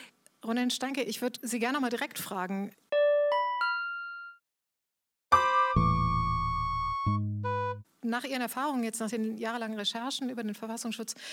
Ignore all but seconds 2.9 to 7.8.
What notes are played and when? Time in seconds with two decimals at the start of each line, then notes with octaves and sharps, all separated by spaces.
2.92 D5
3.32 B5
3.61 F6
5.32 C5 B5 D6
5.76 D#1 A2 E3 C#6
7.06 G#2 G#3
7.44 B4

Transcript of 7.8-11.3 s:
nach Ihren Erfahrungen jetzt, nach den jahrelangen Recherchen über den Verfassungsschutz,